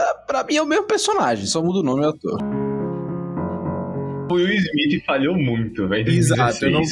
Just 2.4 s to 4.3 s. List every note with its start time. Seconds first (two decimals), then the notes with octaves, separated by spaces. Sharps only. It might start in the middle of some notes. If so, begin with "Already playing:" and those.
Already playing: C#2 G#3
2.52 C#3
2.80 F3
3.08 F3
3.37 F#1
3.65 F#1
3.94 C#3